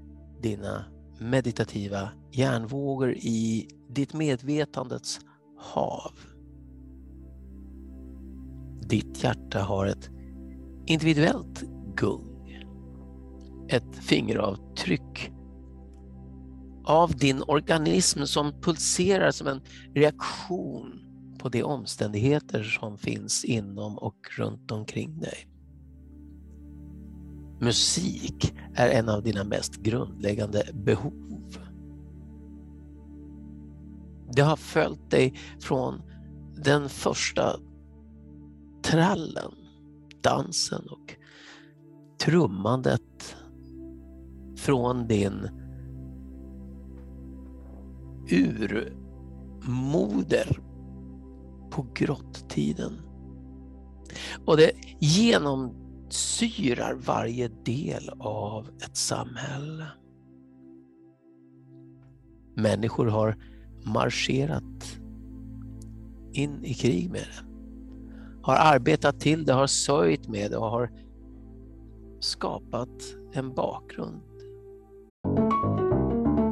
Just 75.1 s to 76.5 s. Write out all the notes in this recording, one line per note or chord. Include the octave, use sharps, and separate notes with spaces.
F#1
A3
C#6
G#1
F#4
C2
A#3
D2
A3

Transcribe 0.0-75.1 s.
dina meditativa hjärnvågor i ditt medvetandets hav. Ditt hjärta har ett individuellt gung. Ett fingeravtryck av din organism som pulserar som en reaktion på de omständigheter som finns inom och runt omkring dig. Musik är en av dina mest grundläggande behov. Det har följt dig från den första trallen, dansen och trummandet från din urmoder på grottiden. Och det genomsyrar varje del av ett samhälle. Människor har marscherat in i krig med det. Har arbetat till det, har sörjt med det och har skapat en bakgrund